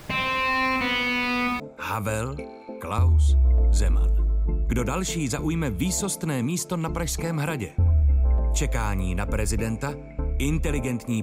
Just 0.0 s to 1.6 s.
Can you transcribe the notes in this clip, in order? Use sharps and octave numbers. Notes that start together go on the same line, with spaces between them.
C4
B3